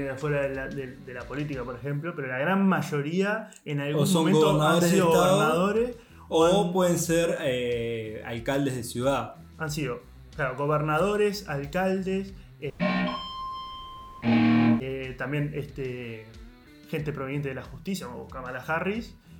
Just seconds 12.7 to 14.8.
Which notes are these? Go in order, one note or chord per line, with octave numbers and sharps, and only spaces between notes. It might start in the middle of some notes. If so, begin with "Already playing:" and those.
F#3 D#5
C6
A#2 D#4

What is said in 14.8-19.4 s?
también este, gente proveniente de la justicia, como Kamala Harris,